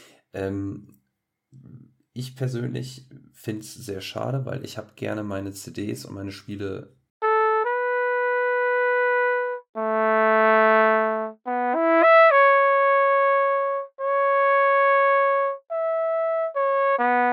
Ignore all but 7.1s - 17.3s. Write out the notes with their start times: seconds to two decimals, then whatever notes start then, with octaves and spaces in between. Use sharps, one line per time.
7.22 A4
7.65 B4
9.77 A3
11.47 B3
11.75 E4
12.03 E5
12.31 C#5
14.01 C#5
15.71 E5
16.56 C#5
16.98 B3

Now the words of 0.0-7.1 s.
Ähm, ich persönlich finde es sehr schade, weil ich habe gerne meine CDs und meine Spiele